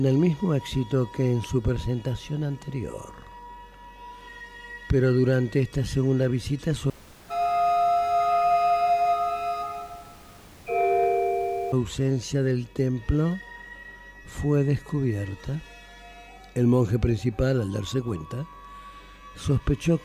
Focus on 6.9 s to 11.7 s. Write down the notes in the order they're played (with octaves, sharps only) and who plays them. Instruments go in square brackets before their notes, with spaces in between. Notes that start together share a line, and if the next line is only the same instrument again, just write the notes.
[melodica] G#4 D#6 E6 [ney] F5
[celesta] G4 A4 A#4 F5 D7 D#7